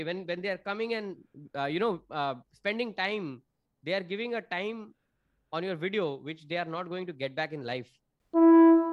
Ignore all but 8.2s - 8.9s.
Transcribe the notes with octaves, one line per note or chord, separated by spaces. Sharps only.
E4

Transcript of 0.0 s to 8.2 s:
When when they are coming and uh, you know uh, spending time they are giving a time on your video which they are not going to get back in life.